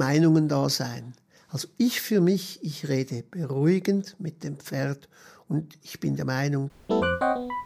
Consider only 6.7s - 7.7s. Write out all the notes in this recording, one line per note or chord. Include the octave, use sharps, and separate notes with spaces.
G3 A3 B3 E4 A4
F2 C5 D6 F#6
C4 C5 C#5 D#5 F#5 G5
B3
B5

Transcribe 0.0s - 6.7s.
Meinungen da sein. Also ich für mich, ich rede beruhigend mit dem Pferd und ich bin der Meinung,